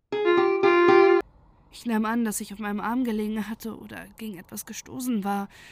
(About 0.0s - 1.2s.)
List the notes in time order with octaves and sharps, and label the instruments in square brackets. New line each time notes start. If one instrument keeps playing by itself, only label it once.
[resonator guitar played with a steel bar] G#4
[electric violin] F4
[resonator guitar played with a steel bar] G4
[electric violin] F4 [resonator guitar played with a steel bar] G4
[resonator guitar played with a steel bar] G4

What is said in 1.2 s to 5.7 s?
Ich nahm an, dass ich auf meinem Arm gelegen hatte oder gegen etwas gestoßen war